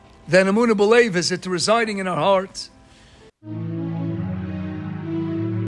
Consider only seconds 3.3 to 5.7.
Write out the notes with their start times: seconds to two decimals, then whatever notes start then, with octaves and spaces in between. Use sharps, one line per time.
3.41 A2 E3 D#4
3.73 C#4
4.04 F#2 D#3 F#3
4.35 D#4
4.65 G#2 D#3 F#3
4.97 E4
5.28 A2 F#3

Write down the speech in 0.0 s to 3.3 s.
then amuna b'lev is it residing in our heart.